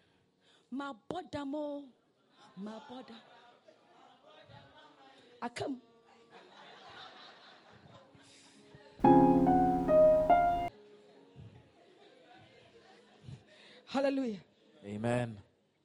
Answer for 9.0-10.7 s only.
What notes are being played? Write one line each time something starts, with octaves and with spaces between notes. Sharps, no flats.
C#3 F3 C4 G#5
F#5
D#5
F5